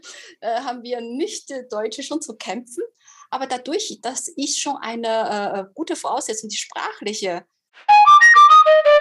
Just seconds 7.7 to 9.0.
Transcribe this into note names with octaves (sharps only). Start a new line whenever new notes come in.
G#5
D6
A#6
D6
D#6
D#5
D5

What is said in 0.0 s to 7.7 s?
äh, haben wir nicht Deutsche schon zu kämpfen. Aber dadurch, dass ich schon eine äh, gute Voraussetzung, die sprachliche,